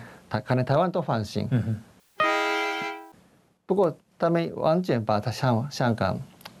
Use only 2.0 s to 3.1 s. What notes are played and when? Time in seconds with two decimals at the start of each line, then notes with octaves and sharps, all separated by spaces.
2.20 E4 G#4 D#5 F5 G5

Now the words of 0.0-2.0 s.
台可能台湾都放心。